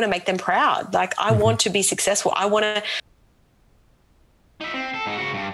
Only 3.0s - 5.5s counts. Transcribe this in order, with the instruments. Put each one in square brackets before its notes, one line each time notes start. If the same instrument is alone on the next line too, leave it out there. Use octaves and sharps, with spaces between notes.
[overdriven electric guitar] D#4 E5
C4
A4
G#2 D#4
C#3 F#4
G2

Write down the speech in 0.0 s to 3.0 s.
to make them proud. Like I mm-hmm. want to be successful. I want to,